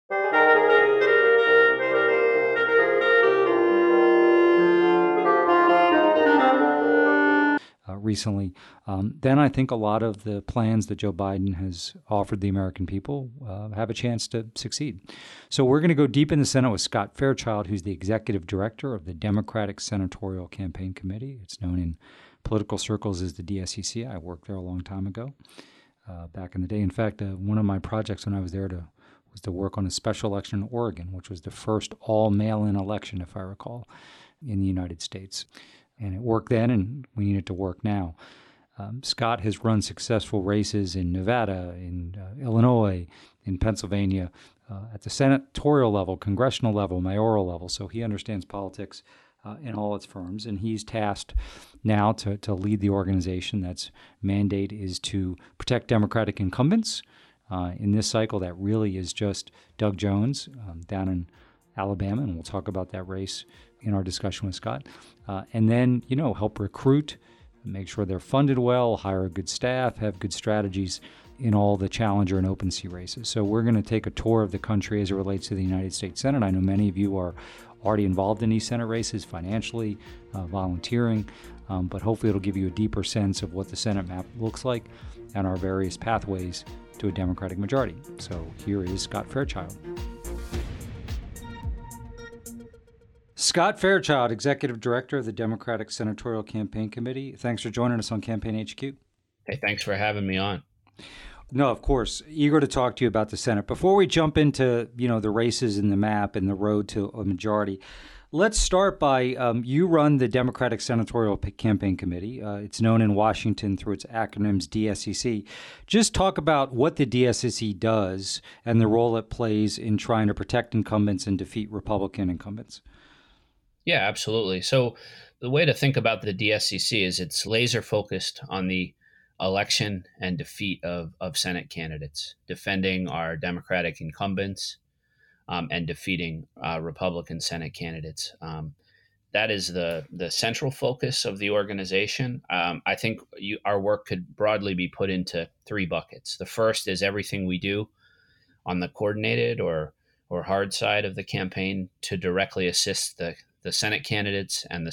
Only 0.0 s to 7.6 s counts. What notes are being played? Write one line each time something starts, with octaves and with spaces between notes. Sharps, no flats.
G3 C5
G#4
D#3 A#4
A#4
D#2 G#4
A#4
C2 G#4
G3 C5
A#4
A#2
A#4
C2
C2
C5
G3 A#4
A#2 C5
C2
C2 A#4
A#4
F3 G#4
A#2 A#4
C2 G4
G2 F4
G3
D#3
G2
D2
F3
D3
D2
G#4
F3 G4
G#2 F4
F3 F4
G#2 D#4
D#2 D#4
D4
G3 C4
D4
D3
D#2
G3
G#2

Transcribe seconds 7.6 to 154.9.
uh, recently. Um, then I think a lot of the plans that Joe Biden has offered the American people uh, have a chance to succeed. So we're going to go deep in the Senate with Scott Fairchild, who's the executive director of the Democratic Senatorial Campaign Committee. It's known in political circles as the DSCC. I worked there a long time ago. Uh, back in the day. In fact, uh, one of my projects when I was there to was to work on a special election in Oregon, which was the first all mail in election, if I recall, in the United States. And it worked then, and we need it to work now. Um, Scott has run successful races in Nevada, in uh, Illinois, in Pennsylvania, uh, at the senatorial level, congressional level, mayoral level. So he understands politics uh, in all its forms, And he's tasked now to, to lead the organization that's mandate is to protect Democratic incumbents, uh, in this cycle, that really is just Doug Jones um, down in Alabama, and we'll talk about that race in our discussion with Scott. Uh, and then, you know, help recruit, make sure they're funded well, hire a good staff, have good strategies in all the challenger and open seat races. So we're going to take a tour of the country as it relates to the United States Senate. I know many of you are already involved in these Senate races financially, uh, volunteering, um, but hopefully it'll give you a deeper sense of what the Senate map looks like and our various pathways to a Democratic majority. So here is Scott Fairchild. Scott Fairchild, Executive Director of the Democratic Senatorial Campaign Committee. Thanks for joining us on Campaign HQ. Hey, thanks for having me on. No, of course. Eager to talk to you about the Senate. Before we jump into, you know, the races in the map and the road to a majority, Let's start by um, you run the Democratic Senatorial Campaign Committee. Uh, it's known in Washington through its acronyms DSCC. Just talk about what the DSCC does and the role it plays in trying to protect incumbents and defeat Republican incumbents. Yeah, absolutely. So, the way to think about the DSCC is it's laser focused on the election and defeat of, of Senate candidates, defending our Democratic incumbents um, and defeating uh, Republican Senate candidates. Um, that is the the central focus of the organization. Um, I think you, our work could broadly be put into three buckets. The first is everything we do on the coordinated or or hard side of the campaign to directly assist the the Senate candidates and the